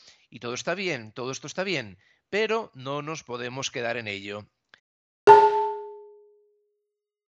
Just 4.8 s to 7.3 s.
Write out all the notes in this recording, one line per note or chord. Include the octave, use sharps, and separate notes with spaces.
G#4 A5